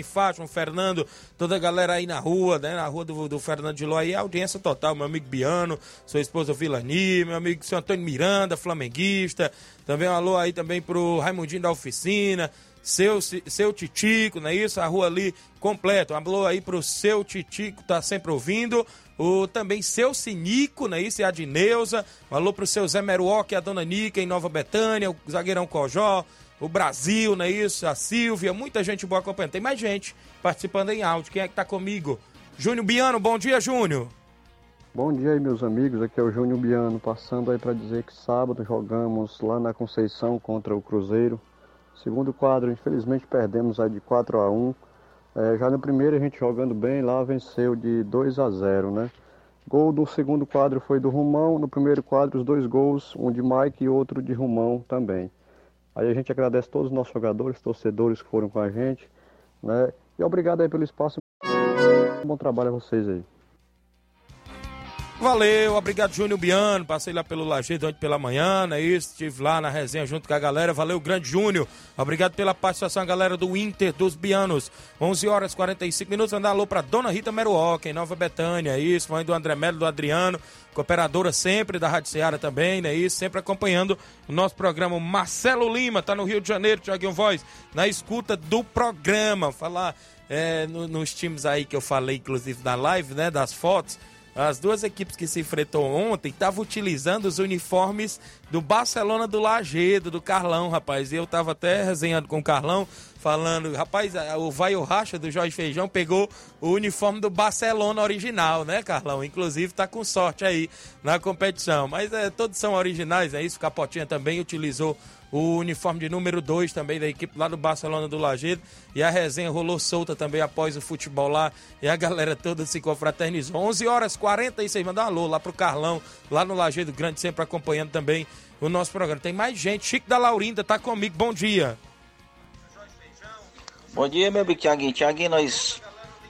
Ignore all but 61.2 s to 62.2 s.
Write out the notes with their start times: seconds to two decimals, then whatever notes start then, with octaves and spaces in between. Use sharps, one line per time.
61.43 C#2 B2 F#3 B3 D#4 C#5
61.75 C#3 F#3 B3 D#4 B4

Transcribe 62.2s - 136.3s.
e bom trabalho a vocês aí. Valeu, obrigado Júnior Biano, passei lá pelo Lajeado ontem pela manhã, é isso, estive lá na resenha junto com a galera, valeu grande Júnior, obrigado pela participação galera do Inter dos Bianos, 11 horas 45 minutos, andar alô pra Dona Rita Meruoca, em Nova Betânia, é isso, mãe do André Melo, do Adriano, cooperadora sempre da Rádio Ceará também, né, isso, sempre acompanhando o nosso programa, Marcelo Lima, tá no Rio de Janeiro, Tiaguinho Voz, na escuta do programa, falar é, no, nos times aí que eu falei, inclusive na live, né, das fotos, as duas equipes que se enfrentou ontem estavam utilizando os uniformes do Barcelona do Lagedo, do Carlão, rapaz. Eu tava até resenhando com o Carlão, falando, rapaz, o Vai o Racha do Jorge Feijão pegou o uniforme do Barcelona original, né, Carlão? Inclusive tá com sorte aí na competição. Mas é, todos são originais, é isso. Capotinha também utilizou o uniforme de número 2 também da equipe lá do Barcelona do Lagedo. E a resenha rolou solta também após o futebol lá. E a galera toda se confraternizou. 11 horas 46, mandar um alô lá pro Carlão, lá no Lagedo Grande, sempre acompanhando também o nosso programa. Tem mais gente. Chico da Laurinda tá comigo. Bom dia. Bom dia, meu amigo Tiaguinho. Tiaguinho, nós